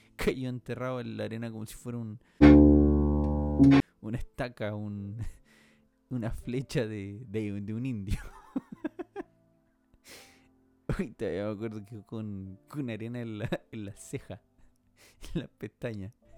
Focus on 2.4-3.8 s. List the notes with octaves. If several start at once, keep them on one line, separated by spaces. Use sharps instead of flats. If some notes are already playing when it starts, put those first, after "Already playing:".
Already playing: D2 D3
C#3